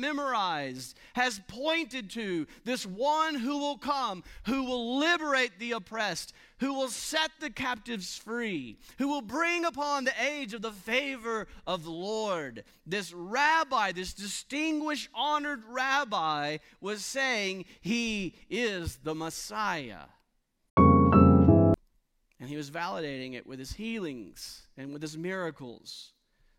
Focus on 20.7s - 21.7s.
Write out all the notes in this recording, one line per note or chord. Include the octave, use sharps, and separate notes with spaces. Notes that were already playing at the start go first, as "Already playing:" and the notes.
F2 C#3 G3 A#3 C#6
F2 C#3 G3 A#3 E6
G2 E3 G#3 C4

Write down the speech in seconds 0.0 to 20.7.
memorized, has pointed to. This one who will come, who will liberate the oppressed, who will set the captives free, who will bring upon the age of the favor of the Lord. This rabbi, this distinguished, honored rabbi, was saying he is the Messiah.